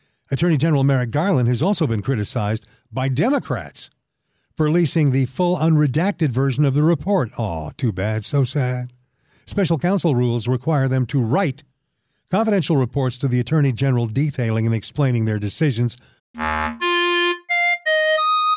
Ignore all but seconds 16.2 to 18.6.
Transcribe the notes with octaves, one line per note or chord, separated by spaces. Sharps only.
D#2
F4
F5
D#5
D#6